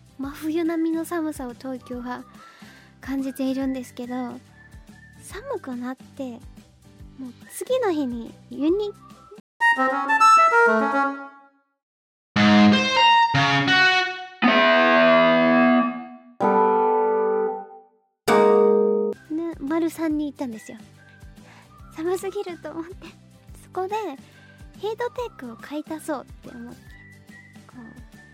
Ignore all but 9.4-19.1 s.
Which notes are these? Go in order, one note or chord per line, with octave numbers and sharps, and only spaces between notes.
A#5
C4
C#4
A5
E6
E5
A#4
A3
C#4
C#4
G#2
C5
A#5
C#3
F#4
B3 E5
G3 B3 A4
G#3 A#3 D#4 F#5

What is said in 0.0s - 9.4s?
真冬並みの寒さを東京は感じているんですけど寒くなってもう次の日にユニ